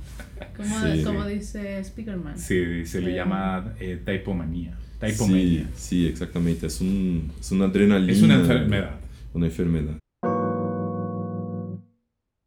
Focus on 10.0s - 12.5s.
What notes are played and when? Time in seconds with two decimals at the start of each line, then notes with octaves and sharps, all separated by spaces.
10.23 G#2 E3 F#3 A#3 B4 C#6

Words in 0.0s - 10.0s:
como, Sí. como dice Speakerman. Sí, se le Eh, llama eh, typomanía. Sí, Typomania. sí, exactamente. Es, un, es una adrenalina. Es una enfermedad. Una enfermedad.